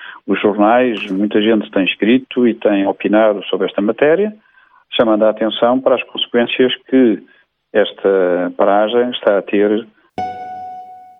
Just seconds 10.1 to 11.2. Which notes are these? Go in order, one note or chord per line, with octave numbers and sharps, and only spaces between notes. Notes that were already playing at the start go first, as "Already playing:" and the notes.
F#5